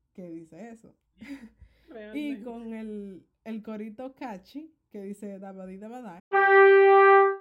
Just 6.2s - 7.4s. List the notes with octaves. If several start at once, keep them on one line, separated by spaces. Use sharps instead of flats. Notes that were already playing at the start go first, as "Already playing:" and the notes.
G4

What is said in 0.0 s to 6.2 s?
que dice eso. Y con el, el corito catchy que dice Dabadi